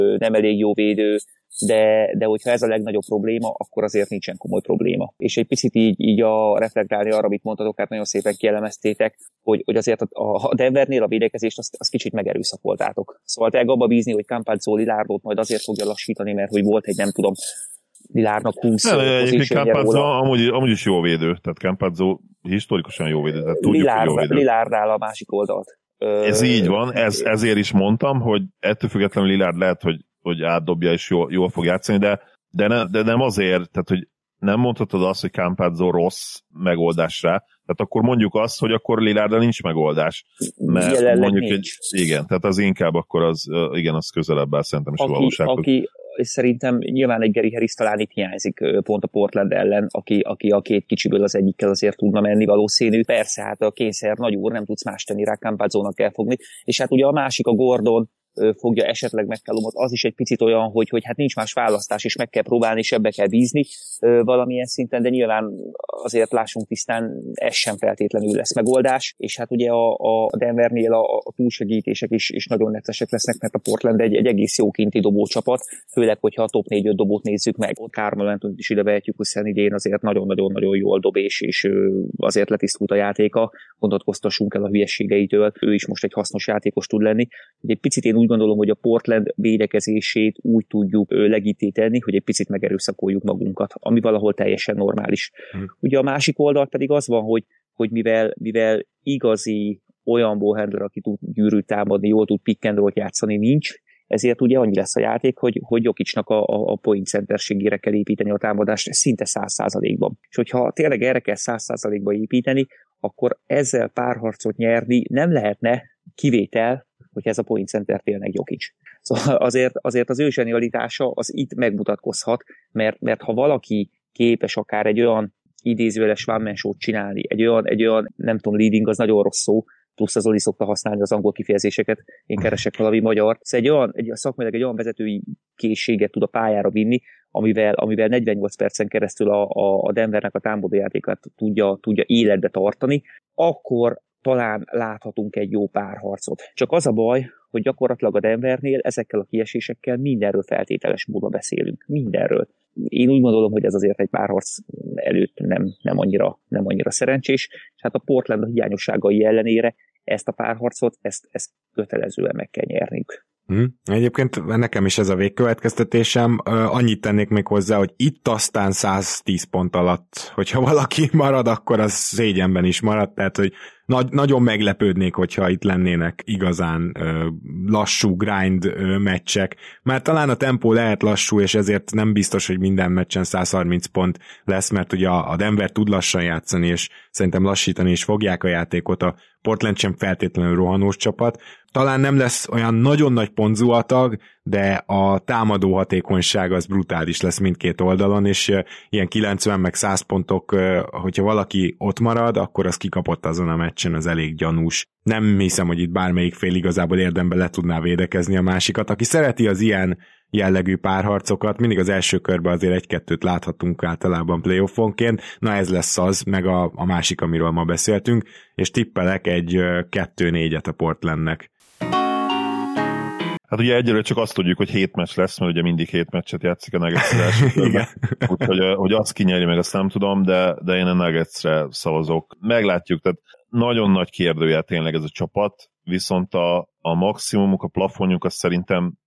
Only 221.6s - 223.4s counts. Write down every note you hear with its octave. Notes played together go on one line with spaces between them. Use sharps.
B1 F2 B2 D#4
A3 C#4 F#4 D#5
A2 G4 A#5
D2 A2 F#3 D#4 G#4
E3 F3 G#3 B5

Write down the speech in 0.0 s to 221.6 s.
nem elég jó védő, de, de hogyha ez a legnagyobb probléma, akkor azért nincsen komoly probléma. És egy picit így, így a reflektálni arra, amit mondtatok, hát nagyon szépen kielemeztétek, hogy, hogy azért a, a Denvernél a védekezést azt, azt kicsit megerőszakoltátok. Szóval te abba bízni, hogy Campazzo Lilárdot majd azért fogja lassítani, mert hogy volt egy nem tudom, Lilárnak 20 ne, Egyébként Campazzo amúgy, amúgy is jó védő, tehát Campazzo historikusan jó védő, tehát tudjuk, Lilárd, jó védő. Lilárd áll a másik oldalt. Ez így van, ez, ezért is mondtam, hogy ettől függetlenül Lilárd lehet, hogy hogy átdobja és jól, jól fog játszani, de, de, ne, de nem azért, tehát hogy nem mondhatod azt, hogy Campazzo rossz megoldásra, tehát akkor mondjuk azt, hogy akkor Lilárda nincs megoldás. Mert Jelenleg mondjuk nincs. egy, igen, tehát az inkább akkor az, igen, az közelebb áll szerintem is a aki, valósághoz. aki és szerintem nyilván egy Gary Harris talán itt hiányzik pont a Portland ellen, aki, aki a két kicsiből az egyikkel azért tudna menni valószínű. Persze, hát a kényszer nagy úr, nem tudsz más tenni rá, Campazzónak kell fogni. És hát ugye a másik, a Gordon, fogja esetleg McCallumot, az is egy picit olyan, hogy, hogy hát nincs más választás, és meg kell próbálni, és ebbe kell bízni valamilyen szinten, de nyilván azért lássunk tisztán, ez sem feltétlenül lesz megoldás, és hát ugye a, a Denvernél a, a túlsegítések is, is nagyon neccesek lesznek, mert a Portland egy, egy egész jó kinti dobócsapat, főleg, hogyha a top 4-5 dobót nézzük meg, ott Carmelentot is ide vehetjük, hiszen idén azért nagyon-nagyon-nagyon jól dob, és, és azért letisztult a játéka, gondolkoztassunk el a hülyességeitől, ő is most egy hasznos játékos tud lenni. Egy picit én úgy gondolom, hogy a Portland védekezését úgy tudjuk ö, legítélni, hogy egy picit megerőszakoljuk magunkat, ami valahol teljesen normális. Hmm. Ugye a másik oldal pedig az van, hogy, hogy mivel, mivel igazi olyan ballhandler, aki tud gyűrűt támadni, jól tud pick and játszani, nincs, ezért ugye annyi lesz a játék, hogy, hogy Jokicsnak a, a, a point centerségére kell építeni a támadást szinte száz százalékban. És hogyha tényleg erre kell száz százalékban építeni, akkor ezzel párharcot nyerni nem lehetne kivétel, hogy ez a point center tényleg Jokic. Szóval azért, azért az ő zsenialitása az itt megmutatkozhat, mert, mert ha valaki képes akár egy olyan idézőjeles one csinálni, egy olyan, egy olyan, nem tudom, leading az nagyon rossz szó, plusz az Oli szokta használni az angol kifejezéseket, én keresek valami magyar. Szóval egy olyan, egy, szakmailag egy olyan vezetői készséget tud a pályára vinni, amivel, amivel 48 percen keresztül a, a, a Denvernek a támadójátékát tudja, tudja életbe tartani, akkor talán láthatunk egy jó párharcot. Csak az a baj, hogy gyakorlatilag a Denvernél ezekkel a kiesésekkel mindenről feltételes módon beszélünk. Mindenről. Én úgy gondolom, hogy ez azért egy párharc előtt nem, nem, annyira, nem annyira szerencsés, és hát a Portland hiányosságai ellenére ezt a párharcot, ezt, ezt kötelezően meg kell nyerniük. Hmm. Egyébként nekem is ez a végkövetkeztetésem. Annyit tennék még hozzá, hogy itt aztán 110 pont alatt, hogyha valaki marad, akkor az szégyenben is marad, tehát hogy nagy, nagyon meglepődnék, hogyha itt lennének igazán ö, lassú grind ö, meccsek. Már talán a tempó lehet lassú, és ezért nem biztos, hogy minden meccsen 130 pont lesz, mert ugye a Denver tud lassan játszani, és szerintem lassítani is fogják a játékot. A Portland sem feltétlenül rohanós csapat. Talán nem lesz olyan nagyon nagy pontzuatag, de a támadó hatékonyság az brutális lesz mindkét oldalon, és ilyen 90 meg 100 pontok, hogyha valaki ott marad, akkor az kikapott azon a meccsen, az elég gyanús. Nem hiszem, hogy itt bármelyik fél igazából érdemben le tudná védekezni a másikat. Aki szereti az ilyen jellegű párharcokat, mindig az első körben azért egy-kettőt láthatunk általában playoffonként, na ez lesz az, meg a, a másik, amiről ma beszéltünk, és tippelek egy kettő-négyet a Portlandnek.